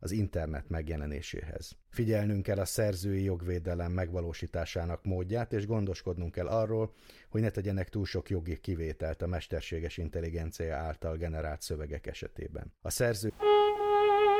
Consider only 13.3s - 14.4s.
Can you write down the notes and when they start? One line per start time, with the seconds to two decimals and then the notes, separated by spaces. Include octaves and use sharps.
13.41 G#4
13.80 G#4